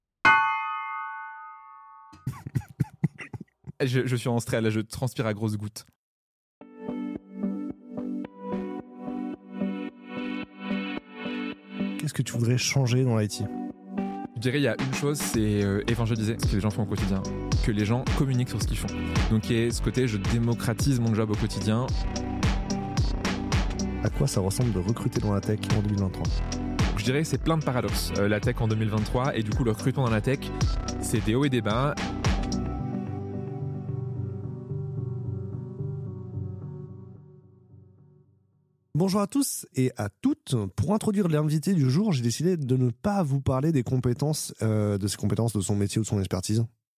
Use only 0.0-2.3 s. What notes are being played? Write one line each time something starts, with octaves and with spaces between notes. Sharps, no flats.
A5 C#6 D#6 F#6 C7 D#7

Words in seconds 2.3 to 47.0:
je, je suis en stress, là, je transpire à grosses gouttes. Qu'est-ce que tu voudrais changer dans l'IT Je dirais, il y a une chose, c'est euh, évangéliser ce que les gens font au quotidien, que les gens communiquent sur ce qu'ils font. Donc, il y a ce côté, je démocratise mon job au quotidien. À quoi ça ressemble de recruter dans la tech en 2023 Je dirais, c'est plein de paradoxes, euh, la tech en 2023, et du coup, le recrutement dans la tech, c'est des hauts et des bas. Bonjour à tous et à toutes. Pour introduire l'invité du jour, j'ai décidé de ne pas vous parler des compétences, euh, de ses compétences, de son métier ou de son expertise,